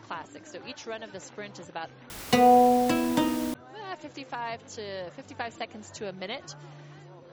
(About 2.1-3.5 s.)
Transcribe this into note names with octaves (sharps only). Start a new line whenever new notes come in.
B3
E4
D#4